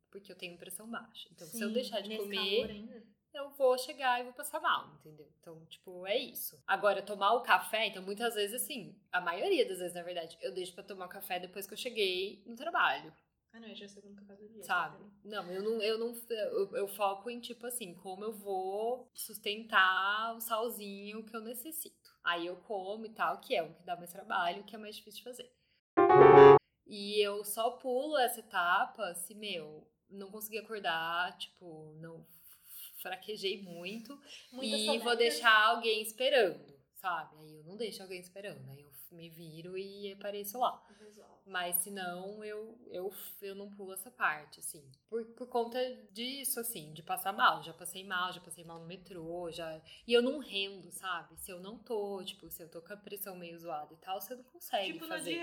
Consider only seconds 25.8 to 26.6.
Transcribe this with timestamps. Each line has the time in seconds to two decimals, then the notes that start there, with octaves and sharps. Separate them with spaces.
25.97 F4 G4
26.09 F#4 G#4
26.15 C#3
26.21 G4 A4
26.33 C#3 F#4 G#4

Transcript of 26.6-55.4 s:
E eu só pulo essa etapa se, meu, não consegui acordar, tipo, não fraquejei muito Muita e soneca. vou deixar alguém esperando, sabe? Aí eu não deixo alguém esperando, aí eu me viro e apareço lá. Mas se não, eu, eu, eu não pulo essa parte, assim. Por, por conta disso, assim, de passar mal. Já passei mal, já passei mal no metrô, já. E eu não rendo, sabe? Se eu não tô, tipo, se eu tô com a pressão meio zoada e tal, você não consegue Tipo, não fazer.